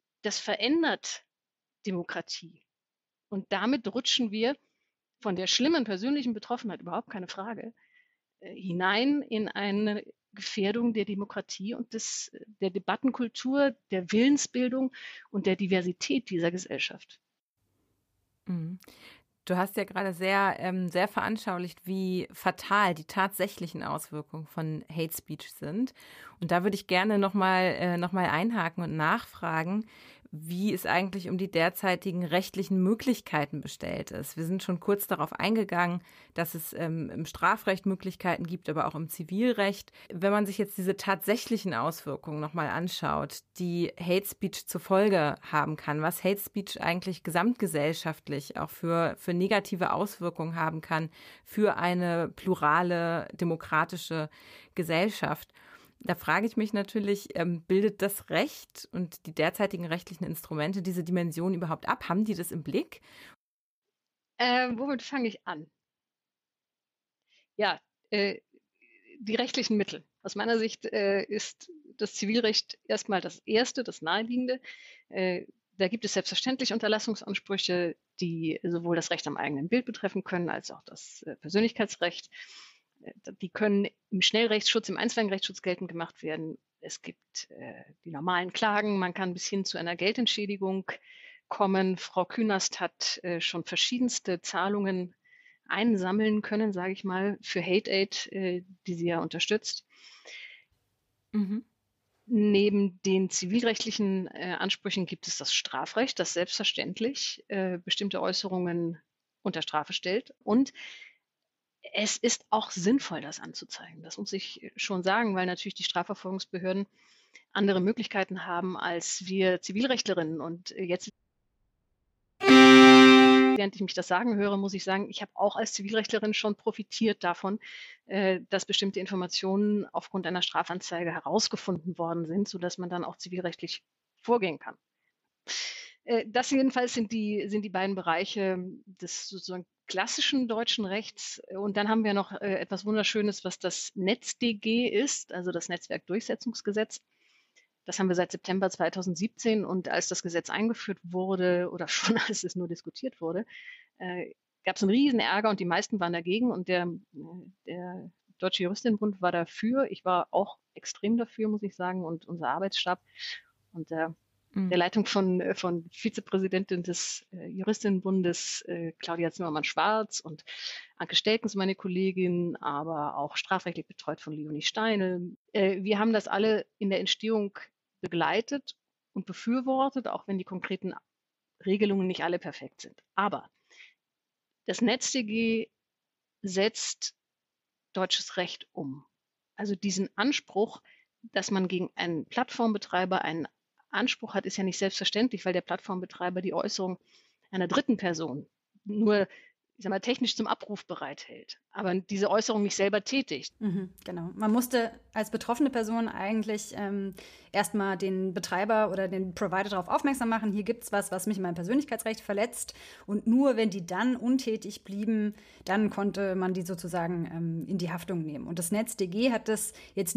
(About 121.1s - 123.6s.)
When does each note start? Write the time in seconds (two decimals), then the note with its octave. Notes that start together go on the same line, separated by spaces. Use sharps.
122.44 C4 G4